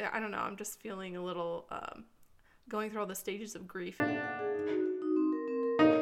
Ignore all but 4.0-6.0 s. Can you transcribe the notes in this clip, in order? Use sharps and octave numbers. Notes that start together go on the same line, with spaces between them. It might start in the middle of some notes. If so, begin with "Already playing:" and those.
Already playing: D4
F#5
F#5
G#4
D#4
F#4
F#4
D#4
C4
A#4
C4
A#4
D#4 C#5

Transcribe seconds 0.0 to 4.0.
I don't know. I'm just feeling a little um, going through all the stages of grief.